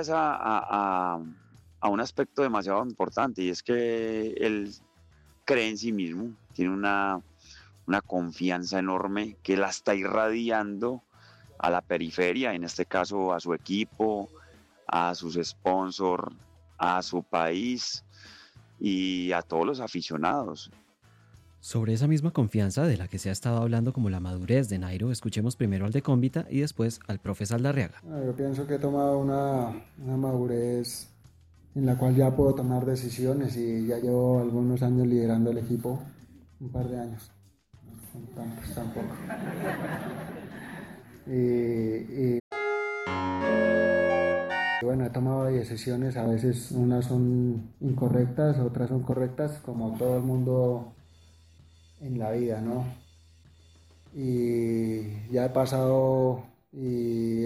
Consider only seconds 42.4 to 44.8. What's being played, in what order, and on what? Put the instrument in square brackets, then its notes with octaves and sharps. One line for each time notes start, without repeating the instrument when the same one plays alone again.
[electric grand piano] G#4 [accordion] F5
[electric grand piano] F#2
[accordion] F2 C#5 [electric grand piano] A3 D5
[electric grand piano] G5
[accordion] F#5 G5 A#5 [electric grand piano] A6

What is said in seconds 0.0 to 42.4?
es a, un aspecto demasiado importante y es que él cree en sí mismo, tiene una, una confianza enorme que la está irradiando a la periferia, en este caso a su equipo, a sus sponsors, a su país y a todos los aficionados. Sobre esa misma confianza de la que se ha estado hablando como la madurez de Nairo, escuchemos primero al de Cómbita y después al profesor Darriaga. Ah, yo pienso que he tomado una, una madurez en la cual ya puedo tomar decisiones y ya llevo algunos años liderando el equipo, un par de años, tampoco. Y,